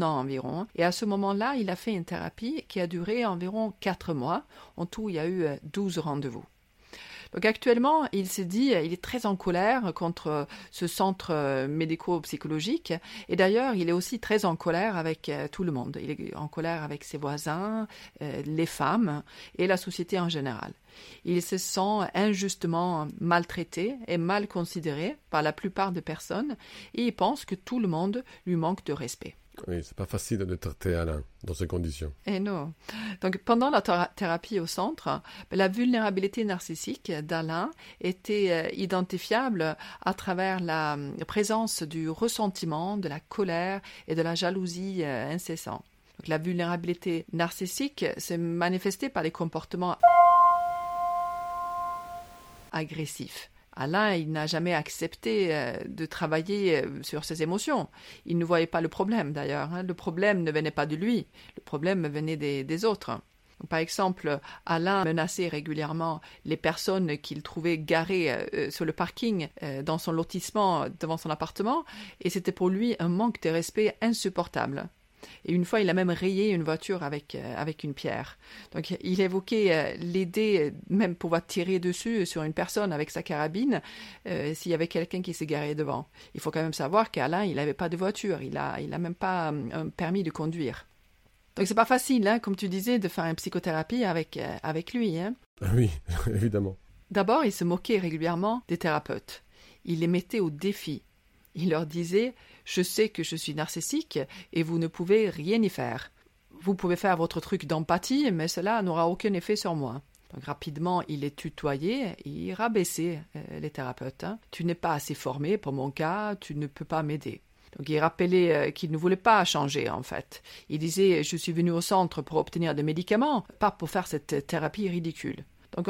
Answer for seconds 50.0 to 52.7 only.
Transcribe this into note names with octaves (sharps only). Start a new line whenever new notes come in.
F5 C6